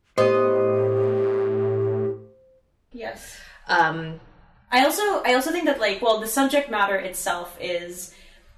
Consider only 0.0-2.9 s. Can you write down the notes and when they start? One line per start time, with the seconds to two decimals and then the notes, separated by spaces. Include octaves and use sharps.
0.18 A2 B3 G4 C5 D#5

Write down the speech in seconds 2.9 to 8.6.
yes Um, I also I also think that like well the subject matter itself is